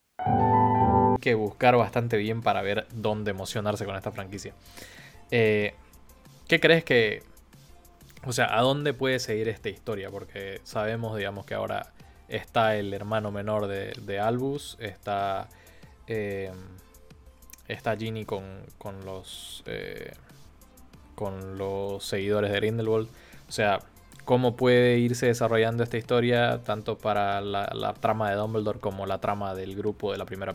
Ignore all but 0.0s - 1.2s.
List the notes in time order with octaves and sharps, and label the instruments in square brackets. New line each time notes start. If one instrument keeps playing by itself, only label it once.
[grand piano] F#5
A2 G3 B3 G5
A5
B5
A5
G5
A2 G3 B3 A5